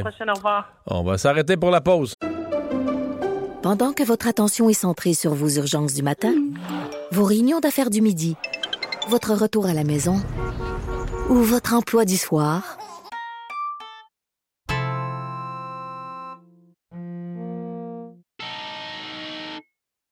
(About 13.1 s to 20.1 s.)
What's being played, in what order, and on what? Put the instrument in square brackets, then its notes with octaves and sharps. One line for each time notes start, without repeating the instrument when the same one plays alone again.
[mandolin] A#4
D6
A4
[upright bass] C3 [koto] F3 E4 A4 [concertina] C4 E6
[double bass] F3
[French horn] A#3
[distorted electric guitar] D#4 A4